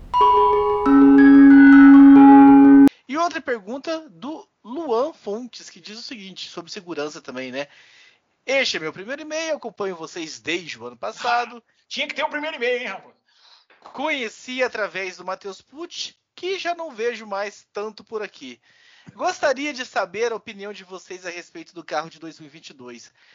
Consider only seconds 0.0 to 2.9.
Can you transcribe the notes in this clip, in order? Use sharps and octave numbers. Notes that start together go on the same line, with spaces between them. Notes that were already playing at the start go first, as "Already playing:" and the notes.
B5
G#4 C#6
G#4
G#4
G#4
C#4 E6
G#4
C#4 G#6
C#4
C#4 F#6
C#4
E6
C#4
C#6
C#4
G#4 G#5
C#4
G#4
C#4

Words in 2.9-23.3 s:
E outra pergunta do Luan Fontes, que diz o seguinte sobre segurança também, né? Este é meu primeiro e-mail, acompanho vocês desde o ano passado. Tinha que ter o um primeiro e-mail, hein, rapaz? Conheci através do Matheus Pucci, que já não vejo mais tanto por aqui. Gostaria de saber a opinião de vocês a respeito do carro de 2022.